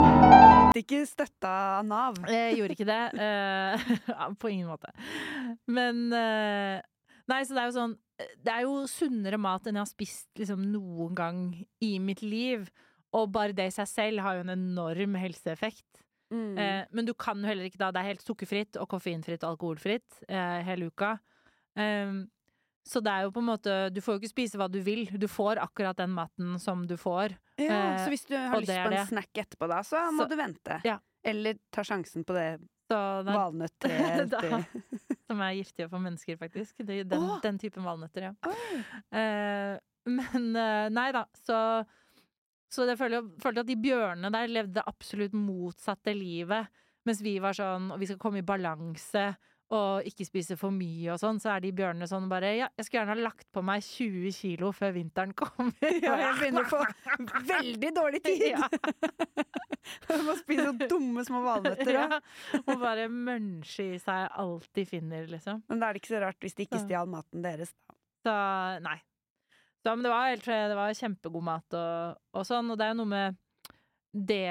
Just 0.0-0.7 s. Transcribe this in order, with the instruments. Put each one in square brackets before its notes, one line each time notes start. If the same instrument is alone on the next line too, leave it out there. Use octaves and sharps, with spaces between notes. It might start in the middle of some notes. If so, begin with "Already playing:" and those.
Already playing: [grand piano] E1 D#2 D#3 [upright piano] A5
[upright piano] F#5
G5
A5
B5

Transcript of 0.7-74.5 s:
det ikke støtta av Nav. jeg gjorde ikke det. Uh, på ingen måte. Men uh, Nei, så det er jo sånn Det er jo sunnere mat enn jeg har spist liksom noen gang i mitt liv. Og bare det i seg selv har jo en enorm helseeffekt. Mm. Uh, men du kan jo heller ikke da Det er helt sukkerfritt og koffeinfritt og alkoholfritt hele uka. Ehm, så det er jo på en måte Du får jo ikke spise hva du vil. Du får akkurat den maten som du får. Ja, eh, så hvis du har lyst på en det. snack etterpå, da, så må Så- du vente. Ja. Eller ta sjansen på det. Da- som er giftige for mennesker, faktisk. Det, den, oh. den typen valnøtter, ja. Oh. Eh, men eh, nei da, så Så jeg føler, følte at de bjørnene der levde det absolutt motsatte livet. Mens vi var sånn, og vi skal komme i balanse og ikke spise for mye og sånn, så er de bjørnene sånn bare Ja, jeg skulle gjerne ha lagt på meg 20 kilo før vinteren kommer. Ja, jeg begynner å få veldig dårlig tid! Ja, Jeg må spise så dumme små valnøtter. Ja. Og bare munche i seg alt de finner, liksom. Men da er det ikke så rart hvis de ikke stjal maten deres. Da. Så nei. Så, men det var, helt, det var kjempegod mat og, og sånn, og det er jo noe med Det